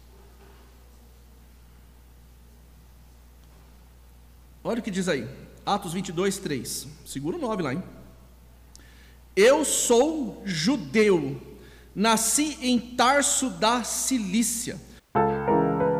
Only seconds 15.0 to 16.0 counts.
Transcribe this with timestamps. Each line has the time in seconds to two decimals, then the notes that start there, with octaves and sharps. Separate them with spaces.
15.15 C#2 A4
15.48 C#3 E3 G#3 A#4
15.80 B4